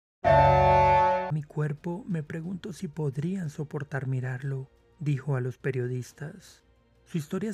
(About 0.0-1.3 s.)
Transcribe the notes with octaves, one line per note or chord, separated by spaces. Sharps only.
C#2 F#2 F#3 D5 E5 F5 A5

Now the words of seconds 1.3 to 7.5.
mi cuerpo, me pregunto si podrían soportar mirarlo, dijo a los periodistas. Su historia